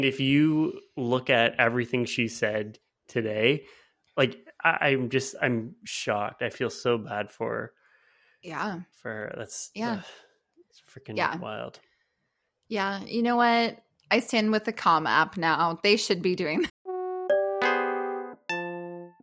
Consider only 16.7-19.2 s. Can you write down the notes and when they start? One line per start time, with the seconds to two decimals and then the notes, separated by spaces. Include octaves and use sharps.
16.86 F#4
17.30 G4 D5
17.62 B3 G#4 C5
18.49 F3 A5